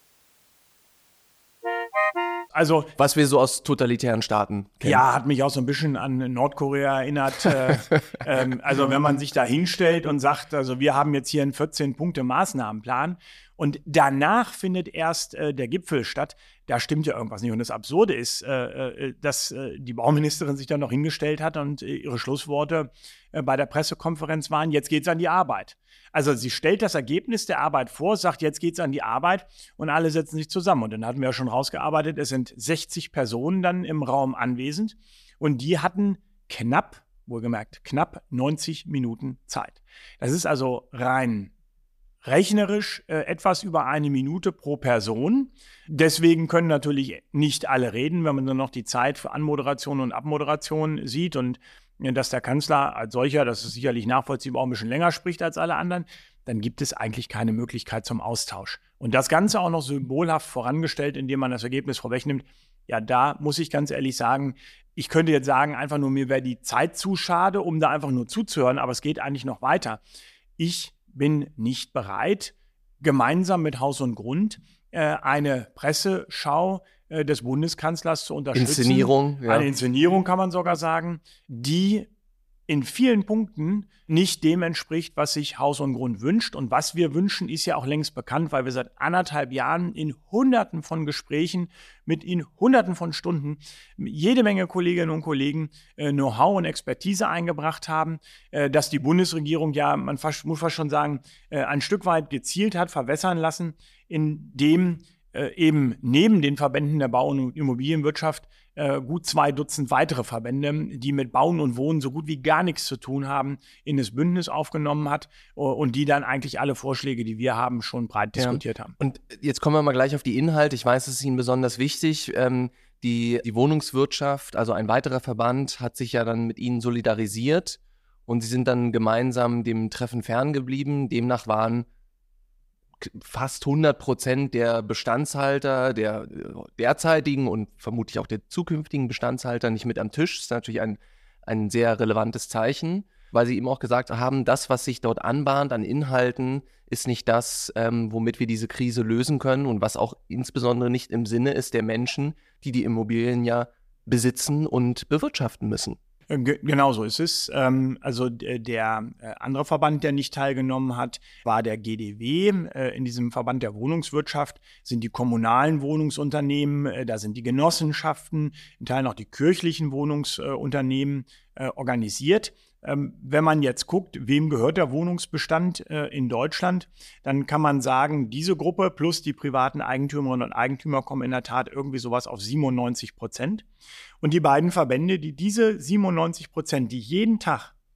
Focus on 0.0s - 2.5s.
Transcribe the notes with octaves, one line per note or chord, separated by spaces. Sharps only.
F4 A#4
D#5 G5 C6
F4 A#5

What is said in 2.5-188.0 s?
Also Was wir so aus totalitären Staaten kennen. Ja, hat mich auch so ein bisschen an Nordkorea erinnert. äh, ähm, also wenn man sich da hinstellt und sagt, also wir haben jetzt hier einen 14-Punkte-Maßnahmenplan und danach findet erst äh, der Gipfel statt, da stimmt ja irgendwas nicht. Und das Absurde ist, äh, äh, dass äh, die Bauministerin sich dann noch hingestellt hat und äh, ihre Schlussworte äh, bei der Pressekonferenz waren, jetzt geht's an die Arbeit. Also sie stellt das Ergebnis der Arbeit vor, sagt, jetzt geht's an die Arbeit und alle setzen sich zusammen. Und dann hatten wir ja schon rausgearbeitet, es sind 60 Personen dann im Raum anwesend und die hatten knapp, wohlgemerkt, knapp 90 Minuten Zeit. Das ist also rein rechnerisch äh, etwas über eine Minute pro Person. Deswegen können natürlich nicht alle reden, wenn man dann noch die Zeit für Anmoderation und Abmoderation sieht und ja, dass der Kanzler als solcher, das ist sicherlich nachvollziehbar, auch ein bisschen länger spricht als alle anderen, dann gibt es eigentlich keine Möglichkeit zum Austausch. Und das Ganze auch noch symbolhaft vorangestellt, indem man das Ergebnis vorwegnimmt. Ja, da muss ich ganz ehrlich sagen, ich könnte jetzt sagen, einfach nur mir wäre die Zeit zu schade, um da einfach nur zuzuhören, aber es geht eigentlich noch weiter. Ich bin nicht bereit, gemeinsam mit Haus und Grund äh, eine Presseschau äh, des Bundeskanzlers zu unterstützen. Inszenierung, ja. Eine Inszenierung kann man sogar sagen, die in vielen Punkten nicht dem entspricht, was sich Haus und Grund wünscht. Und was wir wünschen, ist ja auch längst bekannt, weil wir seit anderthalb Jahren in Hunderten von Gesprächen mit in Hunderten von Stunden jede Menge Kolleginnen und Kollegen äh, Know-how und Expertise eingebracht haben, äh, dass die Bundesregierung ja, man fast, muss fast schon sagen, äh, ein Stück weit gezielt hat verwässern lassen, indem äh, eben neben den Verbänden der Bau- und Immobilienwirtschaft äh, gut zwei Dutzend weitere Verbände, die mit Bauen und Wohnen so gut wie gar nichts zu tun haben, in das Bündnis aufgenommen hat uh, und die dann eigentlich alle Vorschläge, die wir haben, schon breit ja. diskutiert haben. Und jetzt kommen wir mal gleich auf die Inhalte. Ich weiß, es ist Ihnen besonders wichtig. Ähm, die, die Wohnungswirtschaft, also ein weiterer Verband, hat sich ja dann mit Ihnen solidarisiert und Sie sind dann gemeinsam dem Treffen ferngeblieben. Demnach waren fast 100 Prozent der Bestandshalter, der derzeitigen und vermutlich auch der zukünftigen Bestandshalter nicht mit am Tisch. Das ist natürlich ein, ein sehr relevantes Zeichen, weil sie eben auch gesagt haben, das, was sich dort anbahnt an Inhalten, ist nicht das, ähm, womit wir diese Krise lösen können und was auch insbesondere nicht im Sinne ist der Menschen, die die Immobilien ja besitzen und bewirtschaften müssen. Äh, genau so ist es. Ähm, also der äh, andere Verband, der nicht teilgenommen hat, war der GDW. Äh, in diesem Verband der Wohnungswirtschaft sind die kommunalen Wohnungsunternehmen, da sind die Genossenschaften, in Teilen auch die kirchlichen Wohnungsunternehmen organisiert. Ähm, wenn man jetzt guckt, wem gehört der Wohnungsbestand äh, in Deutschland, dann kann man sagen, diese Gruppe plus die privaten Eigentümerinnen und Eigentümer kommen in der Tat irgendwie sowas auf 97 Prozent. Und die beiden Verbände, die diese 97 Prozent, die jeden Tag